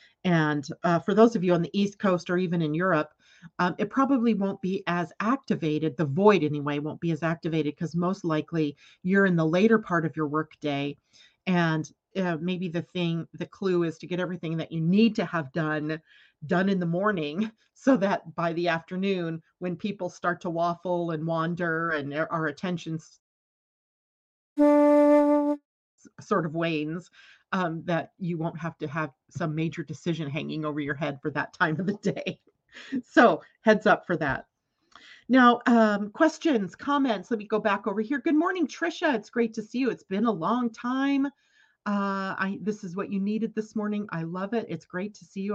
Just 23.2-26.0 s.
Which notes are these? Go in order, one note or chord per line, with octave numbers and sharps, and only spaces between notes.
D4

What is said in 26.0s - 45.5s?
sort of wanes um, that you won't have to have some major decision hanging over your head for that time of the day so heads up for that now, um, questions, comments. Let me go back over here. Good morning, Trisha. It's great to see you. It's been a long time. Uh, I this is what you needed this morning. I love it. It's great to see you.